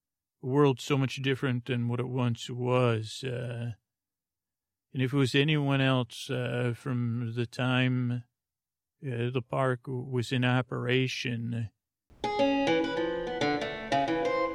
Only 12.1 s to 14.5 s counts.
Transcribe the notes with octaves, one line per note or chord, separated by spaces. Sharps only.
G#4
C#4
E3
B4
F3
B3
D3
A3
C#3
E3
C5